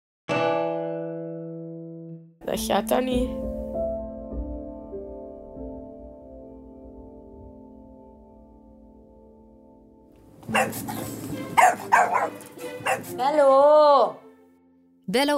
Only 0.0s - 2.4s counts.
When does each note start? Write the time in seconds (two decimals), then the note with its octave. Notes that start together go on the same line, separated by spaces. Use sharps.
0.29 E3 D4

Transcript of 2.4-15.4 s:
dat gaat dan niet. Bello! Bello